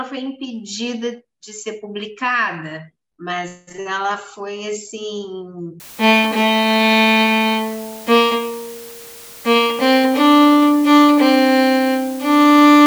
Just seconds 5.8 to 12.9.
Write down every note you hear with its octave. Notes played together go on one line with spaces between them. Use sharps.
A3
A3
A#3
A#3
C4
D4
D4
C4
D4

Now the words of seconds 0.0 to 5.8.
foi impedida de ser publicada, mas ela foi assim,